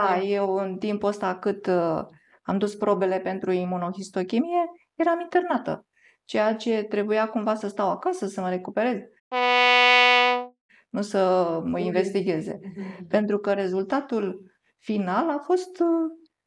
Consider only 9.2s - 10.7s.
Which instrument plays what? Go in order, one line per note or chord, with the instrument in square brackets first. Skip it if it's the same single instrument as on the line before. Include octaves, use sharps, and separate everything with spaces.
[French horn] B3